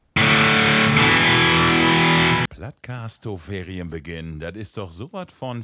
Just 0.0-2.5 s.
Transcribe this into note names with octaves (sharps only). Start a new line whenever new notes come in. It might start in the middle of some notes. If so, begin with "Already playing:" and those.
A2 D3
B2 E3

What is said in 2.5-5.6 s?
Plattcast to Ferienbeginn, das ist doch so was von,